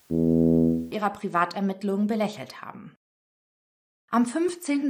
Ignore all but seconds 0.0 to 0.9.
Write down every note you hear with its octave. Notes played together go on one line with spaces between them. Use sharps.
E2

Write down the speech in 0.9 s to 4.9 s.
ihrer Privatermittlungen belächelt haben. Am 15.